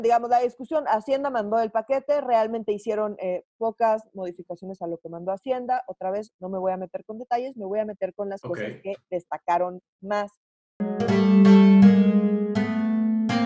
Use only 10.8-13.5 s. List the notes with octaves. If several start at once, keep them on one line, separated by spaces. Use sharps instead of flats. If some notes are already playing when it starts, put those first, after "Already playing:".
Already playing: F#3 G#3
A#3
G3 A3
G3 A3
G#3 A#3
A3 B3
A#3 C4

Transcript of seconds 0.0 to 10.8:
Digamos, la discusión, Hacienda mandó el paquete, realmente hicieron eh, pocas modificaciones a lo que mandó Hacienda. Otra vez, no me voy a meter con detalles, me voy a meter con las cosas que destacaron más.